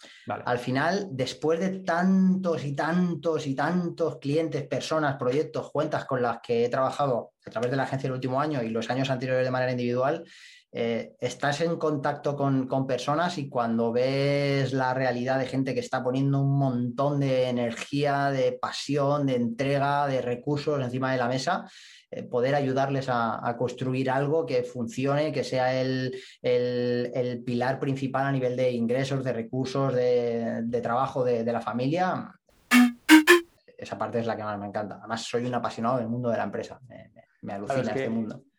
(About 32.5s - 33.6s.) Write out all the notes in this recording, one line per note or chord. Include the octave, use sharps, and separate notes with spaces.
B3
D#4
F4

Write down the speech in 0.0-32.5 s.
Al final, después de tantos y tantos y tantos clientes, personas, proyectos, cuentas con las que he trabajado a través de la agencia el último año y los años anteriores de manera individual, eh, estás en contacto con, con, personas y cuando ves la realidad de gente que está poniendo un montón de energía, de pasión, de entrega, de recursos encima de la mesa, eh, poder ayudarles a, construir algo que funcione, que sea el, pilar principal a nivel de ingresos, de recursos, de, trabajo de, la familia,